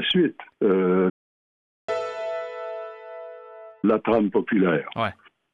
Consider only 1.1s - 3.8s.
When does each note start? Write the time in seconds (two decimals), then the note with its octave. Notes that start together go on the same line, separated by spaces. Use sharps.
1.88 A4 B4 E5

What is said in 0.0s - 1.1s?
suite euh,